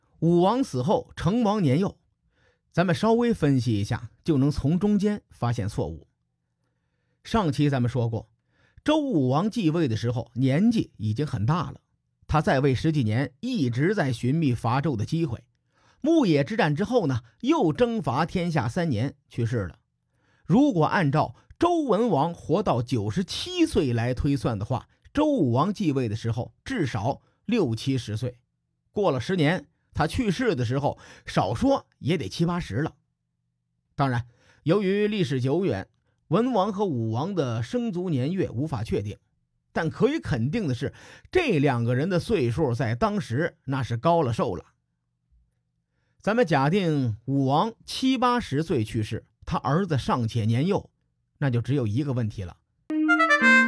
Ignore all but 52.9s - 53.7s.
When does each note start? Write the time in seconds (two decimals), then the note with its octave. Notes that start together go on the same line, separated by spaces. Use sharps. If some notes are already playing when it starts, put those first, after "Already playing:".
Already playing: D#4
53.09 F5
53.19 E5
53.30 D5
53.41 A#3 C5